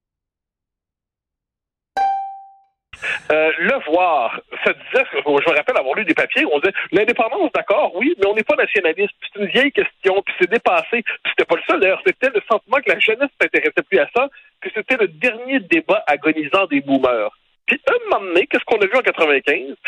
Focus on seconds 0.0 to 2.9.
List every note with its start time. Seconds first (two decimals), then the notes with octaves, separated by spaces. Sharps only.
1.97 G5